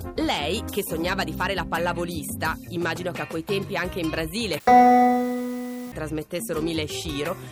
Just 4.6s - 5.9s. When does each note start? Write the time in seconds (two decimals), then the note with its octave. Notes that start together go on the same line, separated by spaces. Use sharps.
4.68 B3